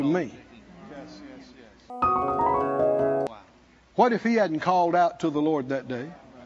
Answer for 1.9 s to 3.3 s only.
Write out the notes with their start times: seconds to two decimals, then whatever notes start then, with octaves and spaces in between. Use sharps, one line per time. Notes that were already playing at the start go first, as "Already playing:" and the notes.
Already playing: B3
2.02 F#4 D#6
2.16 C#6
2.22 C#3
2.28 D#6
2.38 E3 A#5
2.46 B5
2.54 C#6
2.60 C#3
2.79 E3 D#5
2.99 C#3 E5